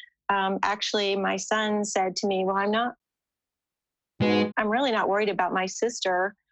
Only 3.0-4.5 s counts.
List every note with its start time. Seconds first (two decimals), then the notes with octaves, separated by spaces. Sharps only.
4.22 G#2 B2 G#3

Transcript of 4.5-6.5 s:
I'm really not worried about my sister,